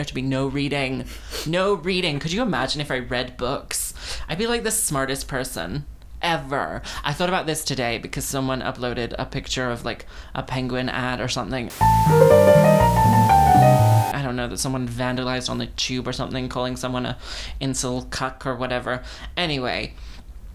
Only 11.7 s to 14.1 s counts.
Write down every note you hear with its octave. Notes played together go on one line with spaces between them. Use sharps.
A1 A5
G2 D#3 A#4
C5
G2 D5
D5
D#3 G3
D#5
A#1 A#5
A5
A2 F#3 A#3
A5
D2 G5
F#5
C3 G3 D4
D#5
A2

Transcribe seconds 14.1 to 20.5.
I don't know that someone vandalized on the tube or something, calling someone a incel cuck or whatever. Anyway,